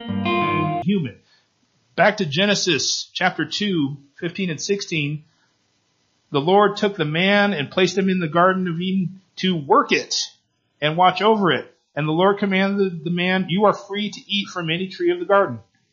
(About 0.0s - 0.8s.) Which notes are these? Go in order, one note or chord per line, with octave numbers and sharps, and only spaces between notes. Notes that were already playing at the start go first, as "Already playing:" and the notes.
Already playing: A#3
G2
F4
D#3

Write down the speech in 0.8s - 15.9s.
human. Back to Genesis chapter 2, 15 and 16. The Lord took the man and placed him in the garden of Eden to work it and watch over it. And the Lord commanded the man, you are free to eat from any tree of the garden.